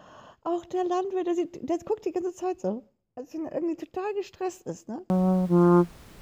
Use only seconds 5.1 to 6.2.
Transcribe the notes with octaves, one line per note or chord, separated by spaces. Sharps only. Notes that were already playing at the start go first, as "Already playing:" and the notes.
Already playing: F#3
F3